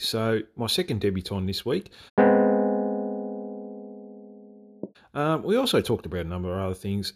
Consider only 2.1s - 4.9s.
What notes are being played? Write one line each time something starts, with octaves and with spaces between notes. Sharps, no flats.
G#3 B3 C4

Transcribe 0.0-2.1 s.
So my second debutant this week.